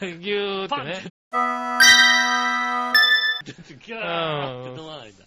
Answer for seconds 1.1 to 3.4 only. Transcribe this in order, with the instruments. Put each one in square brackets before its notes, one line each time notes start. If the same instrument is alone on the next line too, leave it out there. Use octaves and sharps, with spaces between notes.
[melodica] B3 E5
[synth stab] G6 A#6 B6
A6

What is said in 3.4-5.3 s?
た時に、ギャーって飲まないんだ。